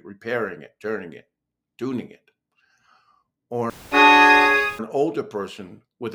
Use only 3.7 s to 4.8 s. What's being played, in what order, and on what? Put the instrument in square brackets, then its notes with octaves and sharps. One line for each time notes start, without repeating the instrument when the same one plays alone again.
[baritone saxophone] D4 [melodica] F#4 [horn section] G#4 C#5 [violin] D#6